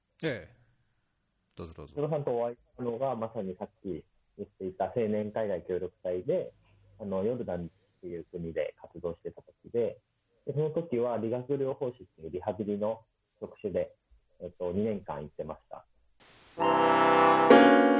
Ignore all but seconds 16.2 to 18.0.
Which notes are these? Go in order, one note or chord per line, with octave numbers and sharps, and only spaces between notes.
G2 C3 E3 A5 A#5 C6
A#3 C#4 D4 F#4 B4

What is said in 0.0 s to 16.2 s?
ええ。どうぞどうぞ。一郎さんとお会いしたのが、まさにさっき言っていた青年海外協力隊で、あの、ヨルダンっていう国で活動してた時で、でその時は理学療法士っていうリハビリの職種で、えっと、2年間行ってました。